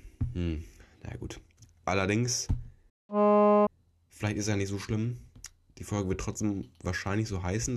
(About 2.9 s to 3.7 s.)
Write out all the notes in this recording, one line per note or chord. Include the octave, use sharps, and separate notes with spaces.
G#3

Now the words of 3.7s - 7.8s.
vielleicht ist er nicht so schlimm. Die Folge wird trotzdem wahrscheinlich so heißen.